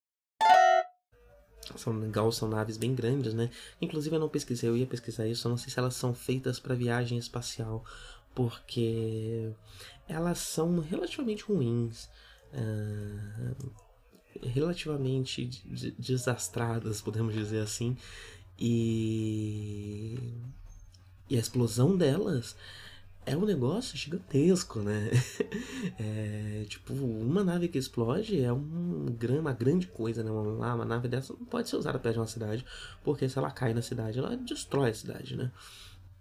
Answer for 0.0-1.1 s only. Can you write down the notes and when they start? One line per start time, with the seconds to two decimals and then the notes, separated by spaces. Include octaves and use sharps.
0.41 A5
0.45 F5
0.49 F#4
0.54 E5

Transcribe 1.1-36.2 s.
são, Gauss são naves bem grandes, né? Inclusive eu não pesquisei, eu ia pesquisar isso, eu não sei se elas são feitas para viagem espacial, porque elas são relativamente ruins, uh, relativamente desastradas, podemos dizer assim, e, e a explosão delas é um negócio gigantesco, né? É, tipo, uma nave que explode é um, uma grande coisa, né? Uma, uma nave dessa não pode ser usada perto de uma cidade, porque se ela cai na cidade, ela destrói a cidade, né?